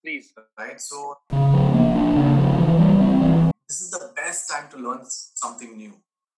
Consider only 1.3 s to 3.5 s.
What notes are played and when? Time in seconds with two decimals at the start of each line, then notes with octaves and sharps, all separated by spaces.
1.32 C#3
1.53 F3
1.74 A#3
1.95 D4
2.16 C#3
2.37 F3
2.58 E3
2.79 G3
3.00 C4
3.21 E3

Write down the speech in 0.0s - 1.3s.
Please. Right? So,